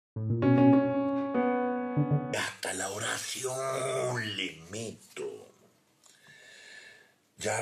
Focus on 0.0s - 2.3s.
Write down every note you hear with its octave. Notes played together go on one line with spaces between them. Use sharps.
A2
A#2
B2 C#4
C#4
C#4
B3
D3
D3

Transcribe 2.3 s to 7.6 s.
hasta la oración le meto. Ya